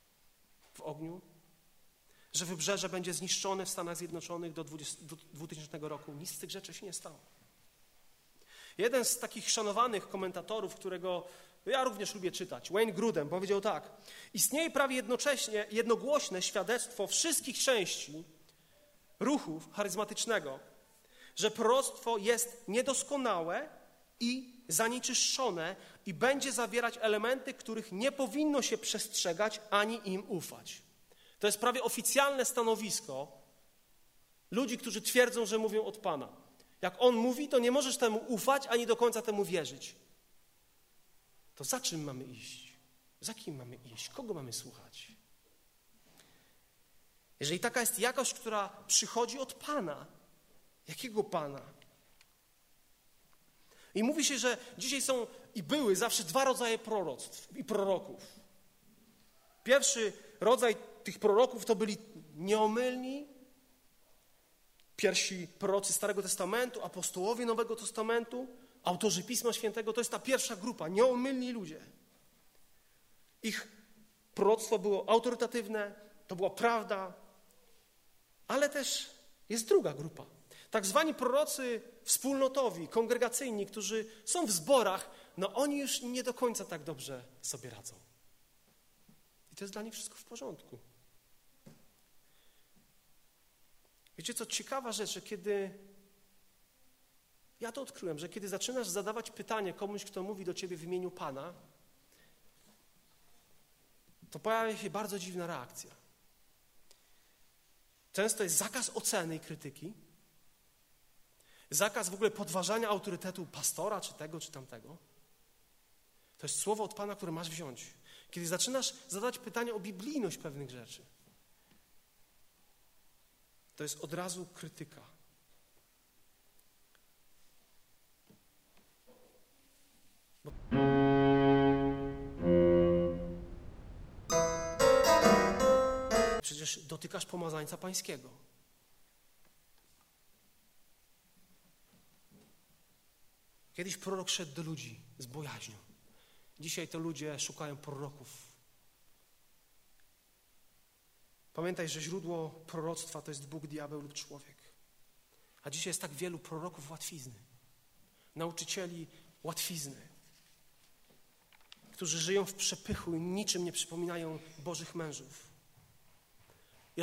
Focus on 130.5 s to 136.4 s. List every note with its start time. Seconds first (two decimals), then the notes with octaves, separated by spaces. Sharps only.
130.71 C#3
132.39 F2
134.30 E3 D#6
134.80 C4 C#4 A#4
135.04 D#4 E4 E5 G#5 A#5
135.22 E3 G3 A#3 D#4 F#4
135.60 C4
136.11 A3 A#3 G#4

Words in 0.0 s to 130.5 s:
w ogniu, że wybrzeże będzie zniszczone w Stanach Zjednoczonych do, 20, do 2000 roku. Nic z tych rzeczy się nie stało. Jeden z takich szanowanych komentatorów, którego ja również lubię czytać, Wayne Grudem, powiedział tak: Istnieje prawie jednocześnie jednogłośne świadectwo wszystkich części ruchów charyzmatycznego, że proroctwo jest niedoskonałe i zanieczyszczone i będzie zawierać elementy, których nie powinno się przestrzegać ani im ufać. To jest prawie oficjalne stanowisko ludzi, którzy twierdzą, że mówią od Pana. Jak On mówi, to nie możesz temu ufać ani do końca temu wierzyć. To za czym mamy iść? Za kim mamy iść? Kogo mamy słuchać? Jeżeli taka jest jakość, która przychodzi od Pana, jakiego Pana? I mówi się, że dzisiaj są i były zawsze dwa rodzaje proroctw i proroków. Pierwszy rodzaj tych proroków to byli nieomylni, pierwsi prorocy Starego Testamentu, apostołowie Nowego Testamentu, autorzy Pisma Świętego. To jest ta pierwsza grupa, nieomylni ludzie. Ich proroctwo było autorytatywne, to była prawda, ale też jest druga grupa. Tak zwani prorocy wspólnotowi, kongregacyjni, którzy są w zborach, no oni już nie do końca tak dobrze sobie radzą. I to jest dla nich wszystko w porządku. Wiecie co, ciekawa rzecz, że kiedy ja to odkryłem, że kiedy zaczynasz zadawać pytanie komuś, kto mówi do ciebie w imieniu Pana, to pojawia się bardzo dziwna reakcja. Często jest zakaz oceny i krytyki, zakaz w ogóle podważania autorytetu pastora, czy tego, czy tamtego. To jest słowo od Pana, które masz wziąć. Kiedy zaczynasz zadawać pytanie o biblijność pewnych rzeczy, to jest od razu krytyka. Bo